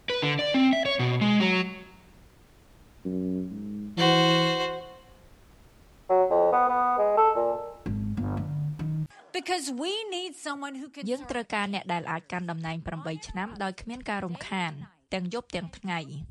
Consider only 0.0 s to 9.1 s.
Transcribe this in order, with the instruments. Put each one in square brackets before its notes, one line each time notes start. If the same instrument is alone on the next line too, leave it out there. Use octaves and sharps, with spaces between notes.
[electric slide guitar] B4
D3
D5
C4
E5
C#5
B2
G#3
F#3
[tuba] F#2
G#2
[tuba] E3 [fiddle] F#4 C5
[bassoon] F#3
F2
B3
B3
G#3
A4
A#2
[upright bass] G#1
G1
D3
D#3